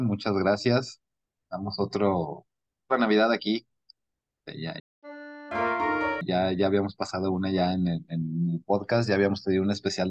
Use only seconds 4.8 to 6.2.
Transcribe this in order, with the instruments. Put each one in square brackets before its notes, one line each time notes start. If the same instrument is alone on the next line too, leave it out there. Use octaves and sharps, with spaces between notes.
[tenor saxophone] D4
[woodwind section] A3 A#3 [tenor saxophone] F4 [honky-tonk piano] A#4 E5
[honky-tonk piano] D#4 A#5 C#6 [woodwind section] A4 A#4
[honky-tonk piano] C#5 D5 A#5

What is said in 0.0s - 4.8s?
Muchas gracias. Damos otro, otra Navidad aquí. Eh, Ya,